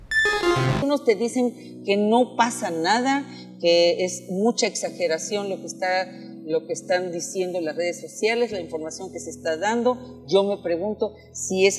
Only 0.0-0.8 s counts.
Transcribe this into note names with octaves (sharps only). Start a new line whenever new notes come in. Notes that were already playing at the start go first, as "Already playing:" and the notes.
A6
G#4
F4
C3
G#1